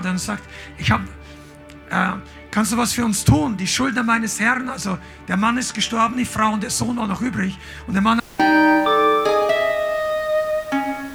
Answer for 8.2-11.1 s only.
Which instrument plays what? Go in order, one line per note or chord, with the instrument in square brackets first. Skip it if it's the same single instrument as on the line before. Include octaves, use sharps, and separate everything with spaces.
[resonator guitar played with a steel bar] G3 [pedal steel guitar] D#4 [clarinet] G5
[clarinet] A4 [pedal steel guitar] D6
[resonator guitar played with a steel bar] G#4 G#5 [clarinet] D#5
[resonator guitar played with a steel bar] E5
C#4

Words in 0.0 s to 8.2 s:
und sagt, ich habe, äh, kannst du was für uns tun? Die Schuldner meines Herrn, also der Mann ist gestorben, die Frau und der Sohn war noch übrig und der Mann